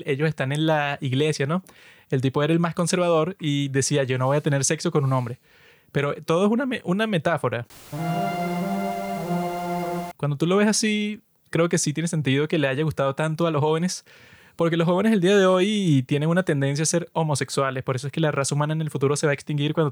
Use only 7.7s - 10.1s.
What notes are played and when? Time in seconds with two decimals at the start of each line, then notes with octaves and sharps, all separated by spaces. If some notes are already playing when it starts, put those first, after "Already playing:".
7.92 D3
7.99 E3 F5
8.14 G3
8.30 F3
8.62 G3 F5
9.17 E3
9.25 F3 F5
9.82 E3
9.88 F3